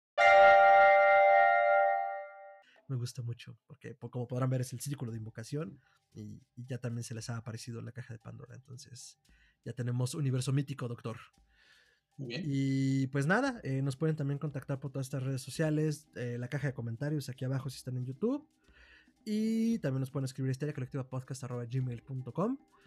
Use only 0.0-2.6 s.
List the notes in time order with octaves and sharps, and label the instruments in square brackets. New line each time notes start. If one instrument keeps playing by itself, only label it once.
[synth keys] D5 F5 G5 F6 A#6 C7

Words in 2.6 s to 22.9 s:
Me gusta mucho, porque como podrán ver es el círculo de invocación y, y ya también se les ha aparecido la caja de Pandora. Entonces, ya tenemos universo mítico, doctor. Muy bien. Y pues nada, eh, nos pueden también contactar por todas estas redes sociales, eh, la caja de comentarios aquí abajo si están en YouTube. Y también nos pueden escribir historia colectiva gmail.com